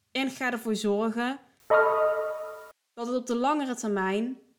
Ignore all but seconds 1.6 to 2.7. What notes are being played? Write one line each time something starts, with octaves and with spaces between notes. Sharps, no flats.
A4 D#5 B5 C#6 D#6 F6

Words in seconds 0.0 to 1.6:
en ga ervoor zorgen